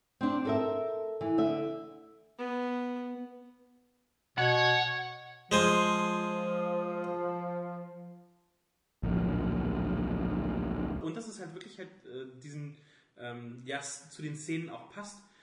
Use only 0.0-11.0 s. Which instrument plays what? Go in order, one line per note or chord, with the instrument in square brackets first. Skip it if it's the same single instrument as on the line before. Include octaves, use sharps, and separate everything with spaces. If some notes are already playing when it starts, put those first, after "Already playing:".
[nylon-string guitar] C4 D4
A4 A#4 E5
E3
D3 E5
[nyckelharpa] B3
[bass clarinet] B2 [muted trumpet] C#5 [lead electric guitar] F#5
[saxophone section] F3 [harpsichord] G#3 C5 G#5
[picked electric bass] D1 A#1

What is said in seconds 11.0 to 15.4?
Und das ist halt wirklich halt äh, diesen, ähm, ja, es zu den Szenen auch passt.